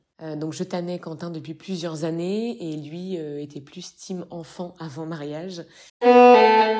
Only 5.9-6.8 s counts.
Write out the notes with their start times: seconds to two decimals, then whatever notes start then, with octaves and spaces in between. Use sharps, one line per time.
6.02 B3
6.34 A3